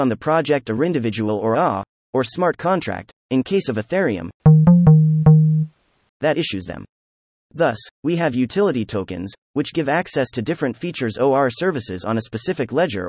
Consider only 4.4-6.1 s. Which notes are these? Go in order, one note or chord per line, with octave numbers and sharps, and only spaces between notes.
D#3
F3
D#3
D#3